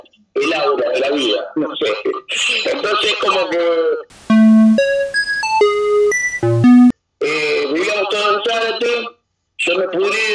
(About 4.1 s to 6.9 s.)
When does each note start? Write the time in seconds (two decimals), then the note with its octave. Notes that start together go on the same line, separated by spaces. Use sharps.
4.30 A3
4.78 C#5
5.14 G#6
5.43 A5
5.61 G#4
6.12 B6
6.43 A#2
6.64 B3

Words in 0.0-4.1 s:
el aura de la vida, no sé. Entonces como que